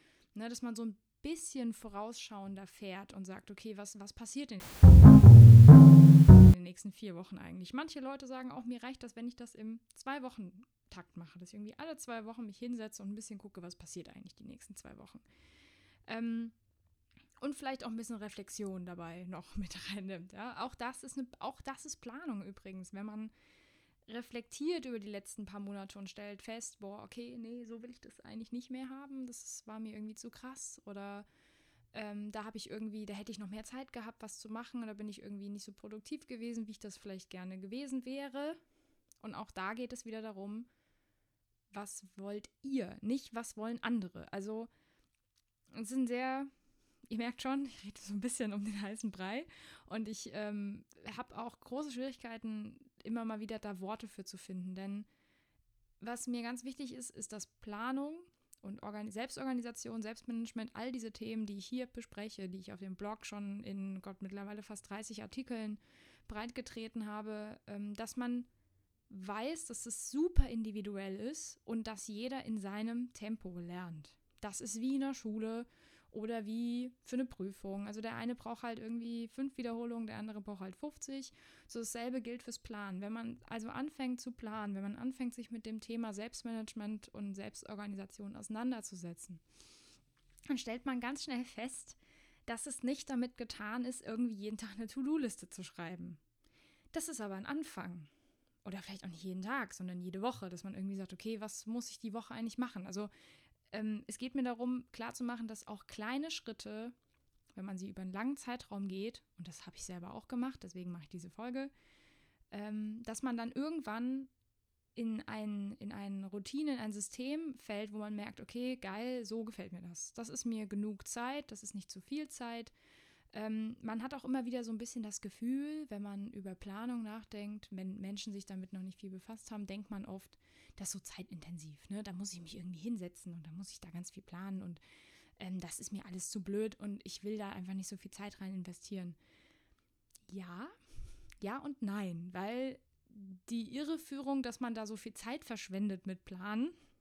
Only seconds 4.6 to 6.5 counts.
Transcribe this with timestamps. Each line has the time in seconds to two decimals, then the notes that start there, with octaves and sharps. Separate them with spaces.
4.83 C2 F2
5.02 E1 D3 G#3 C4
5.23 G2 A#2
5.68 D3 E3 B3 C4
6.28 C2 G2 F#3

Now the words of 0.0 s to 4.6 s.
Ne, dass man so ein bisschen vorausschauender fährt und sagt, okay, was, was passiert in